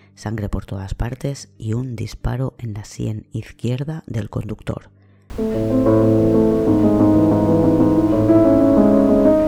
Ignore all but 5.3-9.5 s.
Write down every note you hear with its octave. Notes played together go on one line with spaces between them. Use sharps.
A3
A2
C4
A2
A2
E3
A3
A3
G#2
G#3
G#2
E3
G#2
E3
G#2
G#2
E4
A2
E4
C#4
C#4
G#3
C#4
G#3
D#4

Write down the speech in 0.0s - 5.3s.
sangre por todas partes y un disparo en la sien izquierda del conductor.